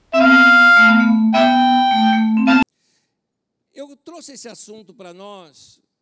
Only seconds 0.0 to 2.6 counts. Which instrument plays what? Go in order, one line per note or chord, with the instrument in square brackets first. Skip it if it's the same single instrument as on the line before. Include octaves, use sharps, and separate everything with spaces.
[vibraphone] C4 [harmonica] E5
[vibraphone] B3 [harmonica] F5
[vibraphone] A3
B3
A3
[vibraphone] B3 [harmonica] E5 G5
[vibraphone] A3
A3
C4
[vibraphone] B3 [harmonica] F5 A5